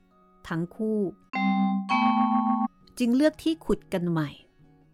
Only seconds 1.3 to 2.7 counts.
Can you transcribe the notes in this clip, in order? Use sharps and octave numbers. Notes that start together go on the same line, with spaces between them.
G3 C4
A3 B3 G5 C#6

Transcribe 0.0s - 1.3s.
ทั้งคู่